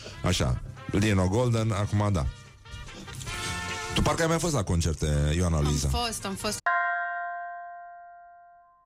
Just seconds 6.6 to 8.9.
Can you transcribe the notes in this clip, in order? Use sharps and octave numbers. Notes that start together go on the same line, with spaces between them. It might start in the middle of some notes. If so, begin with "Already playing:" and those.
F5 C6 F6 G6 G#6 A#6